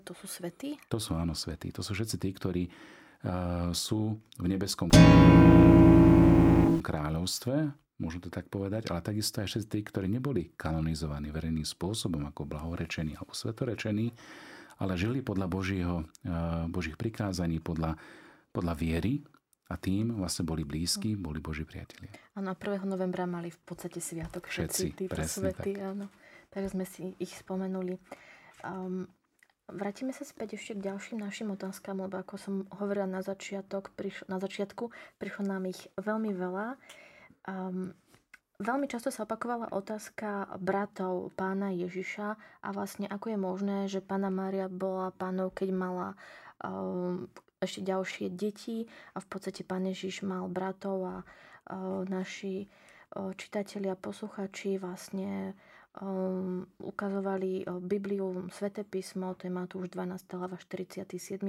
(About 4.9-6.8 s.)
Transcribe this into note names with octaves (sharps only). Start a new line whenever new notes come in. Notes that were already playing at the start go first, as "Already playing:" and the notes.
A#1 F2 A#2 E3 C#4 D#4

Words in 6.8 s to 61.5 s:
kráľovstve, môžem to tak povedať, ale takisto aj všetci tí, ktorí neboli kanonizovaní verejným spôsobom ako blahorečení alebo svetorečení, ale žili podľa Božího, uh, Božích prikázaní, podľa, podľa viery a tým vlastne boli blízki, boli Boží priatelia. Áno, 1. novembra mali v podstate sviatok všetci, všetci títo svety. Tak. Áno. Takže sme si ich spomenuli. Um, Vrátime sa späť ešte k ďalším našim otázkam, lebo ako som hovorila na, začiatok, priš- na začiatku, prišlo nám ich veľmi veľa. Um, veľmi často sa opakovala otázka bratov pána Ježiša a vlastne ako je možné, že pána Mária bola pánov, keď mala um, ešte ďalšie deti a v podstate pán Ježiš mal bratov a uh, naši uh, čitatelia, posluchači vlastne um, ukazovali Bibliu, Svete písmo, to je Matúš 12. hlava 47.